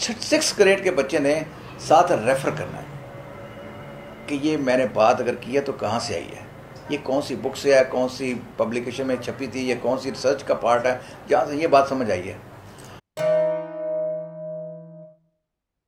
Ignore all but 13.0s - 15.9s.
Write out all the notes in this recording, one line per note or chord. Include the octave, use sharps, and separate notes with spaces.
E3 D#4